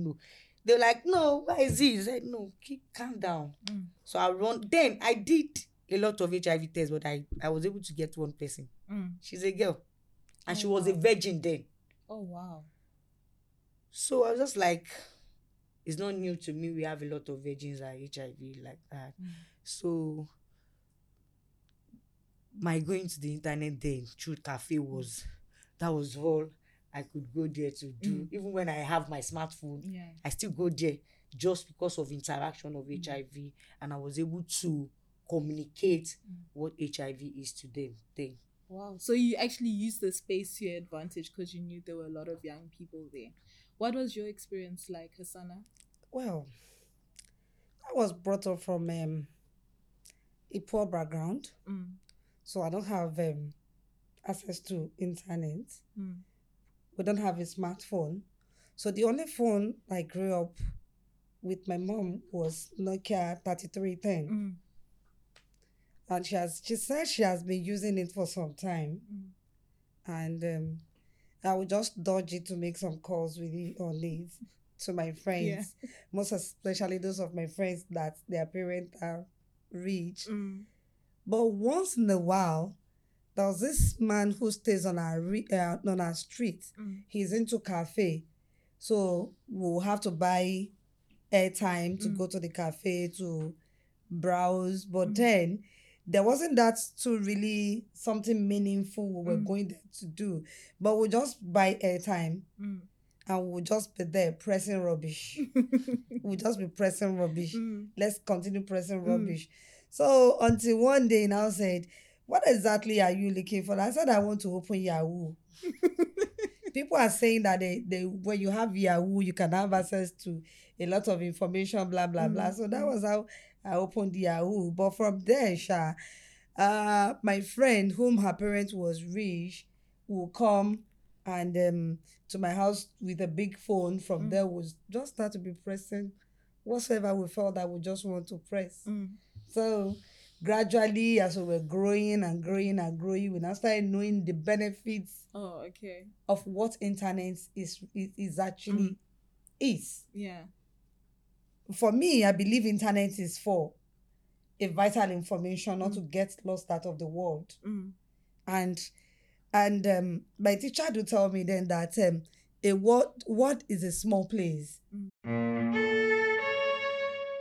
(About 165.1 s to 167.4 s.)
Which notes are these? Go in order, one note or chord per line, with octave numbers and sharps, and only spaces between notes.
A#2
A4
C#5